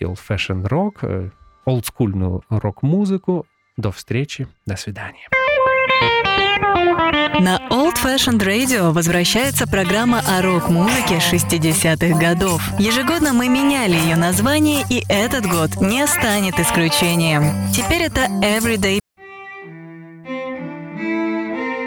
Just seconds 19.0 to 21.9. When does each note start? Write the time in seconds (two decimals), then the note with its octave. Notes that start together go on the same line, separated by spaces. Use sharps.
19.20 G4
19.65 E3
20.25 C4
20.56 E3 D4
20.94 A3 E4
21.52 C4 A#4